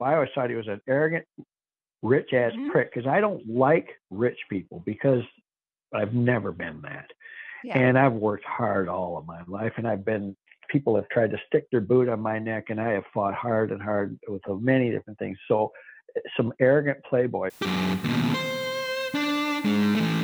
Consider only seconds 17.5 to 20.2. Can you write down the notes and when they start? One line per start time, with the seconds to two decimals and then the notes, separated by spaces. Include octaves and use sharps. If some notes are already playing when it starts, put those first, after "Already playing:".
17.62 F#2 G4
18.04 D#2 B2
18.34 C5
19.15 D4
19.65 G#2 G#3
19.95 E3 A3